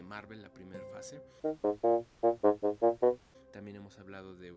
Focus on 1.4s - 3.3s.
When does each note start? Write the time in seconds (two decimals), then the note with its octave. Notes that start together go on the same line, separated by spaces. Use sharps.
1.44 D#3
1.64 G#2
1.84 A#2
2.23 A#2
2.44 G#2
2.63 G#2
2.83 A#2
3.03 B2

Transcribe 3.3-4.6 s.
También hemos hablado de